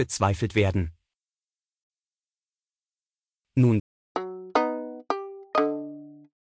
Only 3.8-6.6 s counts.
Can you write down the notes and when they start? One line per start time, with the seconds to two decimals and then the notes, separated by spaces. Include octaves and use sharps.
4.16 F#3
4.55 B3 D#4
5.10 G4
5.55 D3 D#5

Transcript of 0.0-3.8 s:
bezweifelt werden. Nun